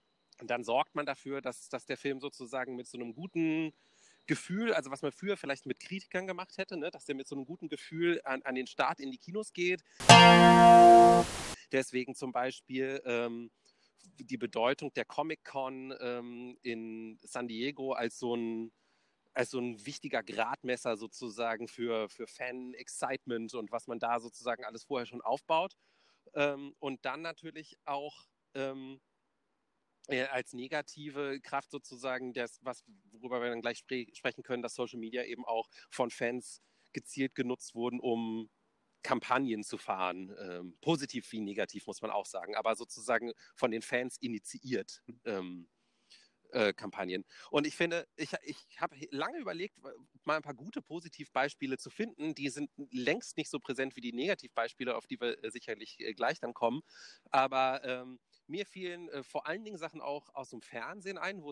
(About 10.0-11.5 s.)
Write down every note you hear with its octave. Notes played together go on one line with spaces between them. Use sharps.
F3 A#3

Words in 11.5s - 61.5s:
Deswegen zum Beispiel ähm, die Bedeutung der Comic-Con ähm, in San Diego als so ein als so ein wichtiger Gradmesser sozusagen für, für Fan-Excitement und was man da sozusagen alles vorher schon aufbaut. Ähm, und dann natürlich auch ähm, äh, als negative Kraft sozusagen, das, was, worüber wir dann gleich spre sprechen können, dass Social Media eben auch von Fans gezielt genutzt wurden, um Kampagnen zu fahren. Ähm, positiv wie negativ, muss man auch sagen, aber sozusagen von den Fans initiiert. Ähm, äh, Kampagnen. Und ich finde, ich, ich habe lange überlegt, mal ein paar gute Positivbeispiele zu finden. Die sind längst nicht so präsent wie die Negativbeispiele, auf die wir äh, sicherlich äh, gleich dann kommen. Aber ähm, mir fielen äh, vor allen Dingen Sachen auch aus dem Fernsehen ein, wo